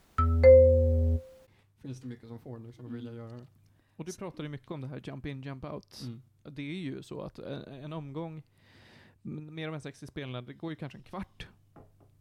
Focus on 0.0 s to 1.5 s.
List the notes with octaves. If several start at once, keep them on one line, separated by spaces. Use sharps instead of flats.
E2 E6
C5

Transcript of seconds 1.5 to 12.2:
finns det mycket som får liksom att vilja göra det. Och du pratade mycket om det här jump in, jump out. Mm. Det är ju så att en, en omgång med de här 60 spelen, det går ju kanske en kvart.